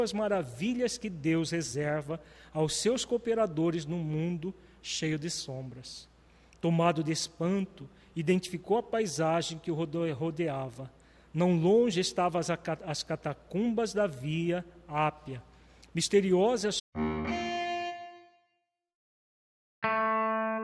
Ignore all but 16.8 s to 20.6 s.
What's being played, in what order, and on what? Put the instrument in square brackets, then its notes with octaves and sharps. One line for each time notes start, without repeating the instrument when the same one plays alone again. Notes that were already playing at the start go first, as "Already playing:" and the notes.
[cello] D#2
F4
[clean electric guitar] A3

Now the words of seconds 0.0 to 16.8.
as maravilhas que Deus reserva aos seus cooperadores no mundo cheio de sombras. Tomado de espanto, identificou a paisagem que o rodeava. Não longe estavam as catacumbas da via Ápia. Misteriosas